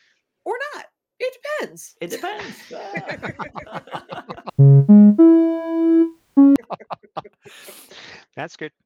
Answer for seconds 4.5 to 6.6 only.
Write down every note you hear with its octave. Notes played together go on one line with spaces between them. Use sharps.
C#3
G#3
E4
C#4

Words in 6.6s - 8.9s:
That's good.